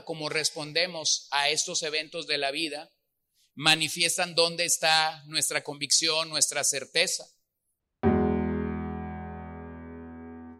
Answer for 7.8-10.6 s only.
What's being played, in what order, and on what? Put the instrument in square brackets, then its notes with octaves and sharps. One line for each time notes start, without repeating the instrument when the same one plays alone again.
[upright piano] E2 F#3 G#3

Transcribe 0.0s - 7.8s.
como respondemos a estos eventos de la vida manifiestan dónde está nuestra convicción, nuestra certeza.